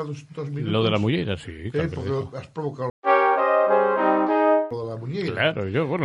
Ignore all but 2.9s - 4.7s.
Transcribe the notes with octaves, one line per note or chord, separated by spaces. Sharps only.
C#4 G4 A#4 C#5 G5
C#4 G4 C5 D#5
G3 C#4 G#4 C5
G3 C4 D#4
D#4 G#4 D#5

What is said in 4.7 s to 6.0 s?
lo de la muñeira. Claro, yo, bueno,